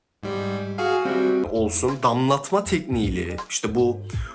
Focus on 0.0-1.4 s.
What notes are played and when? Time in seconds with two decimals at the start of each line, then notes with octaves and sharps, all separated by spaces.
0.23 G#2 G3
0.78 F#4 G#4 F5
1.05 G3 C4 F#4 E5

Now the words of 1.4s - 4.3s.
olsun damlatma tekniğiyle işte bu